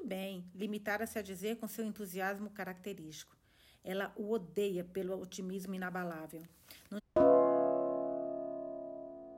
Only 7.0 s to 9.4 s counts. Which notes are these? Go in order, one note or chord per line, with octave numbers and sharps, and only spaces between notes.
A3 B3 C#4 F4 D#5